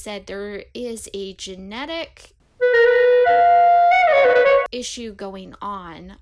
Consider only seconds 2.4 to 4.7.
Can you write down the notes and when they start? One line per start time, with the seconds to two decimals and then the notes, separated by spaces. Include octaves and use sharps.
2.61 B4
2.73 A#4
2.86 B4
3.26 F5
3.92 F#5
4.02 F5
4.07 D#5
4.13 C#5
4.24 B4
4.35 B4
4.45 C#5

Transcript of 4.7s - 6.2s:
issue going on,